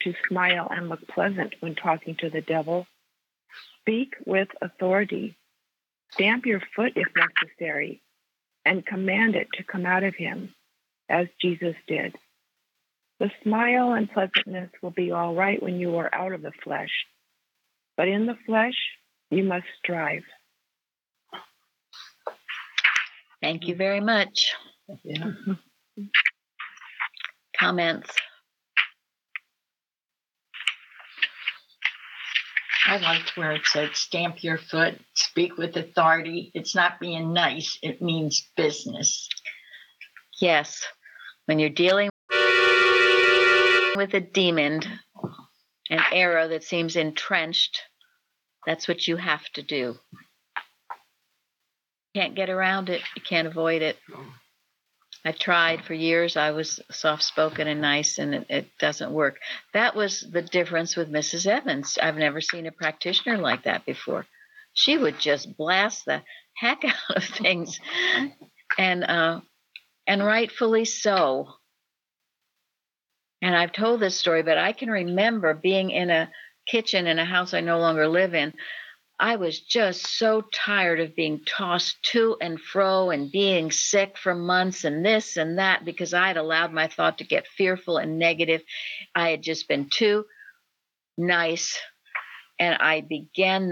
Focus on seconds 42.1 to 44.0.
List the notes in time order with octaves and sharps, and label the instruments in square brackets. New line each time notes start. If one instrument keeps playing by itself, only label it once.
[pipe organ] F#4 G4 A#4 B4 D5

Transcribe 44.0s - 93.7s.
with a demon, an error that seems entrenched, that's what you have to do. You can't get around it, you can't avoid it. Oh. I tried for years. I was soft spoken and nice, and it, it, doesn't work. That was the difference with Mrs. Evans. I've never seen a practitioner like that before. She would just blast the heck out of things. And uh, and rightfully so. And I've told this story, but I can remember being in a kitchen in a house I no longer live in. I was just so tired of being tossed to and fro and being sick for months and this and that because I had allowed my thought to get fearful and negative. I had just been too nice. And I began